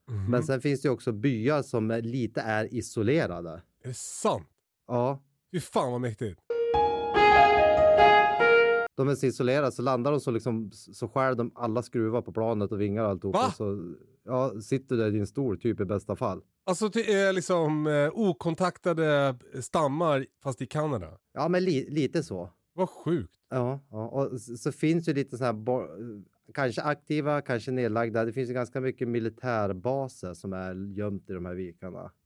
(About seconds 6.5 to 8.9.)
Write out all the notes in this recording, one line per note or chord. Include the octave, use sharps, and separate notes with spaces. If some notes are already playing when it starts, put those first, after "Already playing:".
Already playing: A#4
G#5
G#4 G#5
G5
F5
D#5
D#5
G#4 F5
A#4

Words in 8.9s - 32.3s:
de är så isolerade så landar de så liksom så skär de alla skruvar på planet och vingar och alltihop. Va? Och så ja, sitter du där i din stol typ i bästa fall. Alltså det är liksom eh, okontaktade stammar fast i Kanada. Ja, men li, lite så. Vad sjukt. Ja, ja. och så, så finns ju lite så här, kanske aktiva, kanske nedlagda. Det finns ju ganska mycket militärbaser som är gömt i de här vikarna.